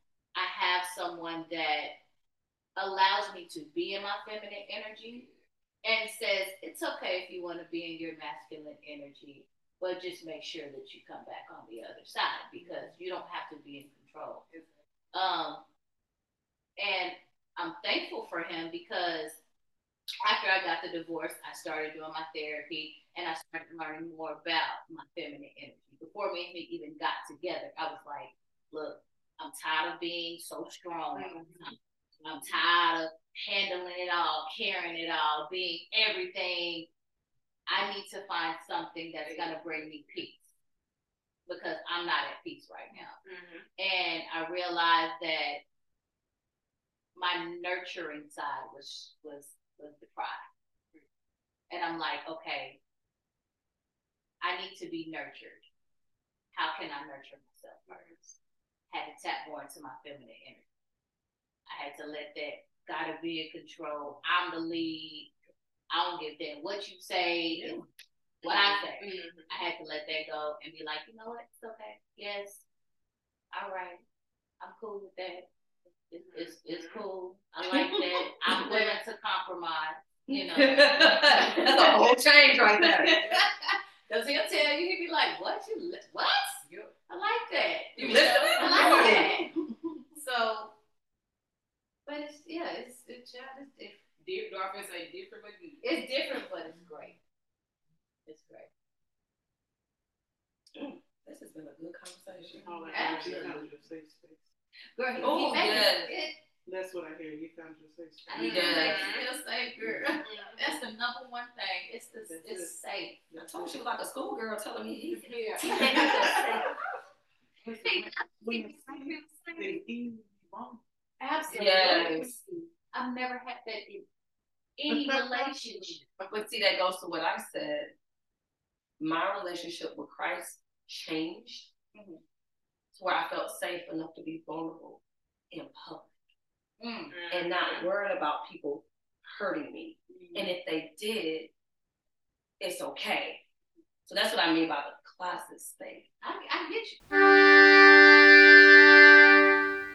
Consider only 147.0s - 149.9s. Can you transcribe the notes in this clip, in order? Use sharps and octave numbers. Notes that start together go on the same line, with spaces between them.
D4 G4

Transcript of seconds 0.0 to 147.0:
I have someone that allows me to be in my feminine energy and says it's okay if you want to be in your masculine energy, but just make sure that you come back on the other side because you don't have to be in control. Um, and I'm thankful for him because after I got the divorce, I started doing my therapy and I started learning more about my feminine energy. Before me and him even got together, I was like, look, I'm tired of being so strong. I'm, I'm tired of handling it all, carrying it all, being everything. I need to find something that's going to bring me peace because I'm not at peace right now. Mm-hmm. And I realized that my nurturing side was was was deprived. And I'm like, okay, I need to be nurtured. How can I nurture myself first? Had to tap more into my feminine energy. I had to let that gotta be in control. I'm the lead. I don't give a damn what you say, it's what I say. Mm-hmm. I had to let that go and be like, you know what? It's okay. Yes. All right. I'm cool with that. It's, it's, it's mm-hmm. cool. I like that. I'm willing to compromise. You know. That's a whole change right there. Does he'll tell you, he'll be like, "What you? What? I like that. You listening? I like that." So, but it's yeah, it's it's yeah, it's different. Deep Dolphins say different but good. It's different, but it's great. It's great. This has been a good conversation. All I Yeah. you found your safe space. Girl, he, Oh, he made yes. it. That's what I hear. You found your safe space. I need Yes. to make you feel safe, girl. That's the number one thing. It's the That's it's safe. I told you she was like a schoolgirl telling me he's Yeah. They easy wrong. Absolutely. Yes. I've never had that in any relationship. But see, that goes to what I said. My relationship with Christ changed Mhm. to where I felt safe enough to be vulnerable in public Mm. and not worried about people hurting me. And if they did, it's okay. So that's what I mean by the classes thing. I, I get you.